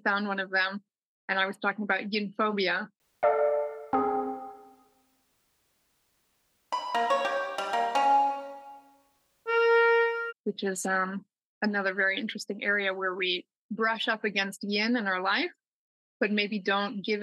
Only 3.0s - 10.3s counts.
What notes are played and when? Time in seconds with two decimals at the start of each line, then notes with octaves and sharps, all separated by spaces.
3.23 A4 D5 F5
3.93 C4 G#4
6.72 B5
6.95 A#3
7.10 C#5
7.25 G4
7.58 G3
7.73 A#3
7.95 C#4
9.48 A#4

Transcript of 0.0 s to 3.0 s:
found one of them. And I was talking about yin phobia,